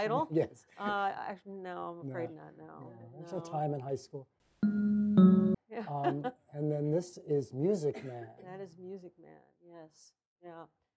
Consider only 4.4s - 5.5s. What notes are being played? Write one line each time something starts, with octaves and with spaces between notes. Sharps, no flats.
G#3
F#3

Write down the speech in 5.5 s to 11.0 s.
Yeah. Um, and then this is Music Man. that is Music Man. Yes, yeah.